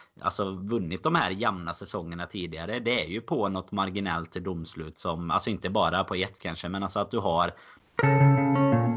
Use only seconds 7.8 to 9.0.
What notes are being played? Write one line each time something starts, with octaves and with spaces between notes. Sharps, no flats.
A#4
C#3 A4
C#3
C#3
C#4
A#2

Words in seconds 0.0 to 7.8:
Alltså vunnit de här jämna säsongerna tidigare. Det är ju på något marginellt domslut som, alltså inte bara på ett kanske, men alltså att du har